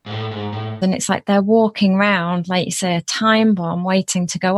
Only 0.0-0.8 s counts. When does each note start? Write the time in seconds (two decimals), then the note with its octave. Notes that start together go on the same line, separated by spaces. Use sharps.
0.06 G#2
0.11 A2
0.31 G#2
0.53 A2